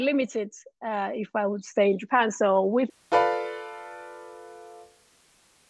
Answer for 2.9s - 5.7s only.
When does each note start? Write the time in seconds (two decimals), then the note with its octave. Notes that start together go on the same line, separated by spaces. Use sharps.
3.12 F4 A4 B4 D5 F5 B5